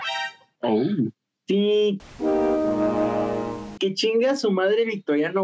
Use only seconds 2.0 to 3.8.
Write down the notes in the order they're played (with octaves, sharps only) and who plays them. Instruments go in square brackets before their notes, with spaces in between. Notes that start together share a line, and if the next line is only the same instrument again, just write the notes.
[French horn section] A#3 B3 G4 [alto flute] D#4
[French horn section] A#2 G#3